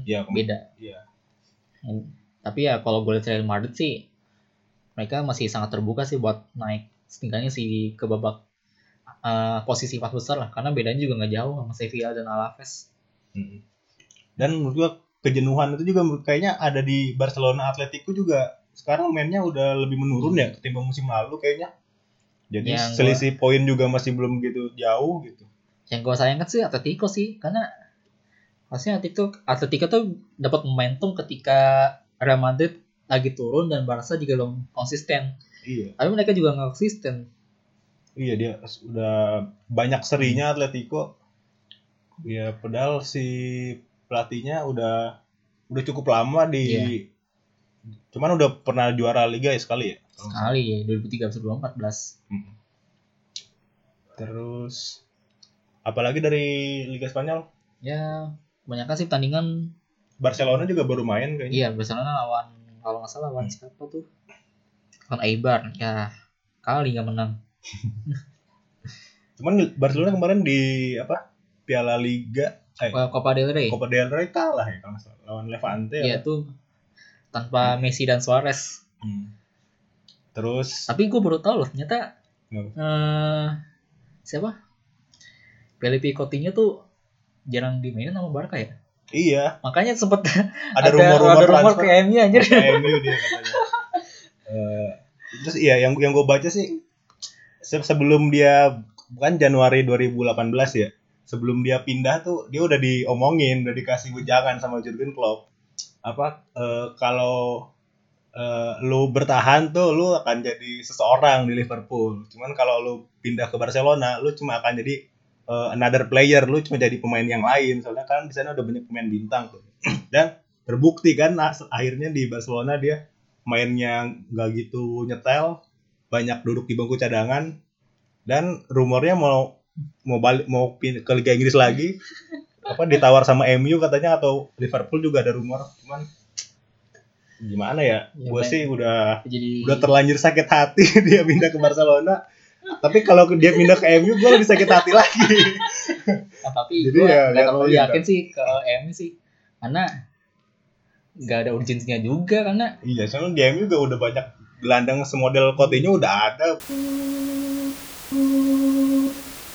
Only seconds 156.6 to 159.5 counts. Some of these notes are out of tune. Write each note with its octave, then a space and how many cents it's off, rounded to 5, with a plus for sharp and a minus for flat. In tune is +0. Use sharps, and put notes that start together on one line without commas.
C#4 -5
C#4 -35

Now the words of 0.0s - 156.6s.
Ya, kom- beda. Iya. Hmm. Tapi ya kalau gue lihat Real Madrid sih mereka masih sangat terbuka sih buat naik setidaknya sih ke babak eh, posisi empat besar lah karena bedanya juga nggak jauh sama Sevilla dan Alaves. Mm. Dan menurut gua kejenuhan itu juga kayaknya ada di Barcelona Atletico juga sekarang mainnya udah lebih menurun ya ketimbang musim lalu kayaknya. Jadi Yang gua- selisih poin juga masih belum gitu jauh gitu. Yang gue sayangkan sih Atletico sih karena harusnya Atletico Atletico tuh dapat momentum ketika Real Madrid lagi turun dan Barca juga belum konsisten. Iya. Tapi mereka juga nggak konsisten. Iya dia udah banyak serinya Atletico. Ya padahal si pelatihnya udah udah cukup lama di Iya. cuman udah pernah juara liga ya sekali ya. Sekali ya 2013 2014. Mm. Terus apalagi dari Liga Spanyol Ya, kebanyakan sih pertandingan Barcelona juga baru main kayaknya. iya Barcelona lawan kalau nggak salah lawan siapa tuh? Lawan Eibar. Ya, kali nggak menang. Cuman Barcelona kemarin di apa? Piala Liga eh Copa del Rey. Copa del Rey kalah ya kalau lawan Levante Iya ya. tuh tanpa Messi dan Suarez. Hmm. Terus Tapi gue baru tahu loh ternyata eh siapa? Felipe Coutinho tuh jarang dimainin sama Barca ya. iya, Makanya sempet ada rumor-rumor ada rumor ke MU anjir. ke MU dia katanya. Eh, terus iya yang yang gue baca sih se- sebelum dia bukan Januari 2018 ya. Sebelum dia pindah tuh dia udah diomongin, udah dikasih wejangan sama Jurgen Klopp. Apa eh, kalau eh, lu bertahan tuh lu akan jadi seseorang di Liverpool. Cuman kalau lu pindah ke Barcelona, lu cuma akan jadi eh, another player, lu cuma jadi pemain yang lain. Soalnya kan di sana udah banyak pemain bintang tuh. Dan terbukti kan akhirnya di Barcelona dia mainnya nggak gitu nyetel, banyak duduk di bangku cadangan dan rumornya mau mau balik mau ke Liga Inggris lagi apa ditawar sama MU katanya atau Liverpool juga ada rumor cuman gimana ya, Ya, gue sih udah Jadi udah terlanjur sakit hati dia pindah ke Barcelona. Tapi kalau dia pindah ke MU gue lebih sakit hati lagi. Nah, tapi Jadi gue ya, nggak lihat terlalu aja, yakin sih ke MU sih karena nggak ada urgensinya juga karena iya soalnya di MU juga udah banyak gelandang semodel Coutinho udah ada